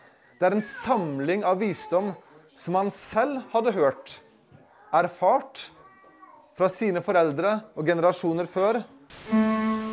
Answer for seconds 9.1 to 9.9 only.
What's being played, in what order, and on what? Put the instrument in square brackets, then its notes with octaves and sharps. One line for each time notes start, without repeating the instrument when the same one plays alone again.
[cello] A3